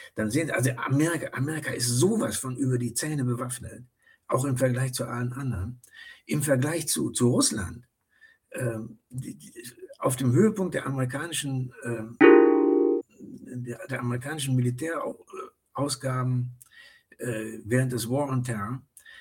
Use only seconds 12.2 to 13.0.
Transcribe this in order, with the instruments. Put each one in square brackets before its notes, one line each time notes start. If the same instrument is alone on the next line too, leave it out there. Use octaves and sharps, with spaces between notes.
[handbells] D4 E4 F4 G4 G#4 A#4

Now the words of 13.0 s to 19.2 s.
der, der, amerikanischen Militärausgaben äh, während des War on Terror,